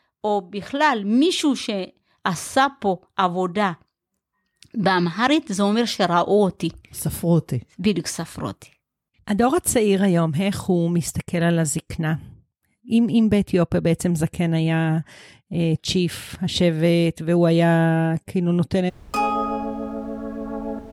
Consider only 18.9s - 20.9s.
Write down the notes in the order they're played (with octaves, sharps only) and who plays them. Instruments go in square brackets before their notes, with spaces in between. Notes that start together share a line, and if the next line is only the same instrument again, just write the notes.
[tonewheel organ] A3 C#4 [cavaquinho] G#4 D#6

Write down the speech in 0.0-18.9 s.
או בכלל מישהו שעשה פה עבודה באמהרית, זה אומר שראו אותי. ספרו אותי. בדיוק, ספרו אותי. הדור הצעיר היום, איך הוא מסתכל על הזקנה? אם, אם באתיופיה בעצם זקן היה צ'יף השבט, והוא היה כאילו נותן